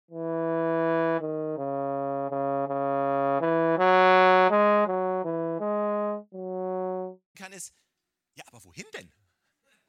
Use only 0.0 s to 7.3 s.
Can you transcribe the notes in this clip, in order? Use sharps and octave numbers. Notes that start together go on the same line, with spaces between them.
E3
D#3
C#3
C#3
C#3
E3
F#3
G#3
F#3
E3
G#3
F#3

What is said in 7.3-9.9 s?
kann, ist, ja, aber wohin denn?